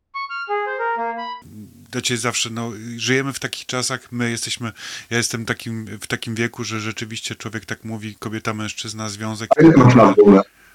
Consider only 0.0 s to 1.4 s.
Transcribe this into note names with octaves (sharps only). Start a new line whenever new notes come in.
C#6
F6
G#4
C5
A#4
A#3
B5